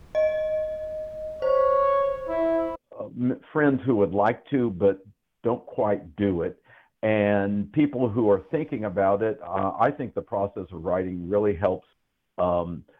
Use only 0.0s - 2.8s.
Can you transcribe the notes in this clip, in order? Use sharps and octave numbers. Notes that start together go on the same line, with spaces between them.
D#5
C5 C#5
E4